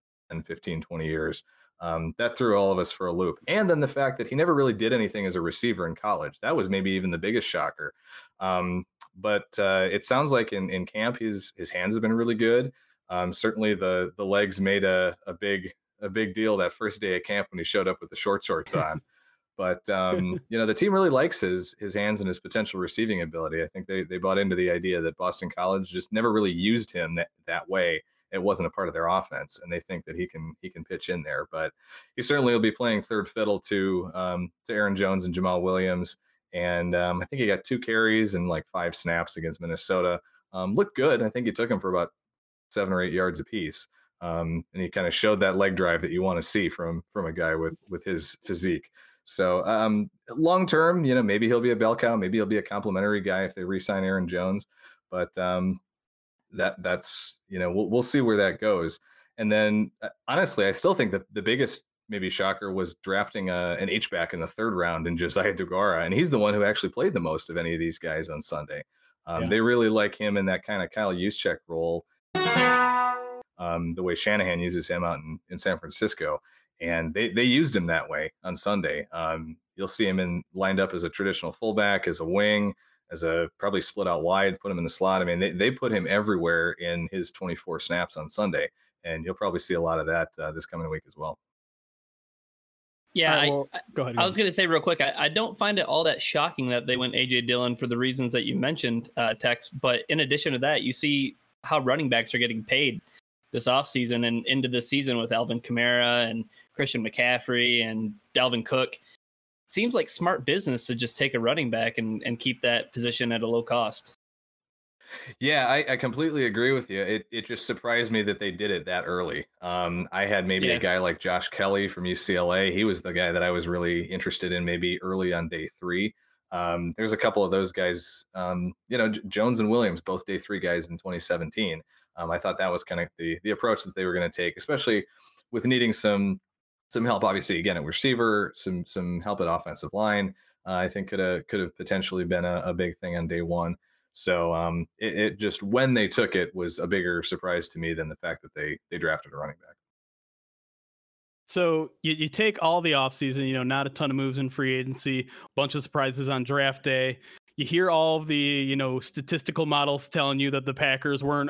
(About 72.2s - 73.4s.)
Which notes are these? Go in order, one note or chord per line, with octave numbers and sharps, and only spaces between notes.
F#4
A#3
B3